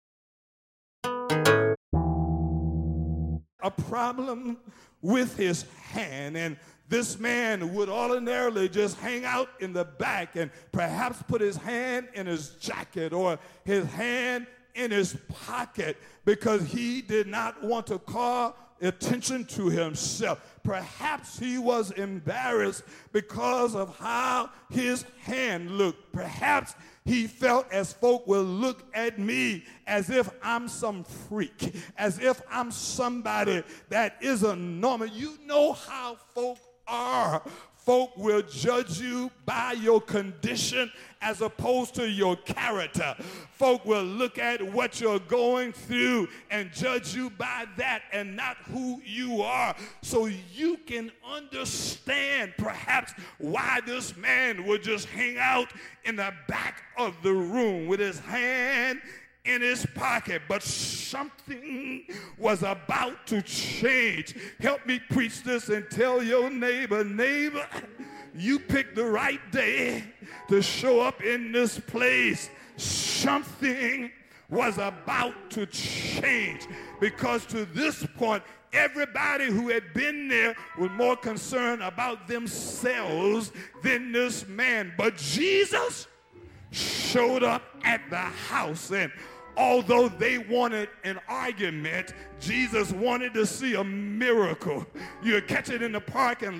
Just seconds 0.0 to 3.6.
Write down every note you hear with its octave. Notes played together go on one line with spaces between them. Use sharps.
B3
D#3 G#4
A2 C#4 C#5 D#5 G#5 B5
D#2 E3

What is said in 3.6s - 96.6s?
a problem with his hand, and this man would ordinarily just hang out in the back and perhaps put his hand in his jacket or his hand in his pocket because he did not want to call attention to himself. Perhaps he was embarrassed because of how his hand looked. Perhaps he felt as folk will look at me as if I'm some freak, as if I'm somebody that isn't normal. You know how folk are folk will judge you by your condition as opposed to your character. Folk will look at what you're going through and judge you by that and not who you are. So you can understand perhaps why this man would just hang out in the back of the room with his hand in his pocket, but something was about to change. Help me preach this and tell your neighbor, neighbor, you picked the right day to show up in this place. Something was about to change because to this point, everybody who had been there was more concerned about themselves than this man. But Jesus showed up at the house and although they wanted an argument, Jesus wanted to see a miracle. You catch it in the parking